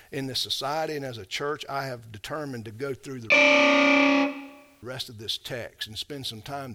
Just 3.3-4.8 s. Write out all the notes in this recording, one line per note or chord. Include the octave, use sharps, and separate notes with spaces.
C#4 D5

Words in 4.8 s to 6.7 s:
rest of this text and spend some time